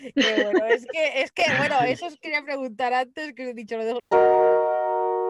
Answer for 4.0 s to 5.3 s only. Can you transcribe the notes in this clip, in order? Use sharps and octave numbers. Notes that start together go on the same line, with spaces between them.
F#4 A#4 D#5 A#5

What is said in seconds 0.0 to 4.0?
qué bueno. es, que, es que, bueno, eso os quería preguntar antes, que he dicho, lo dejo,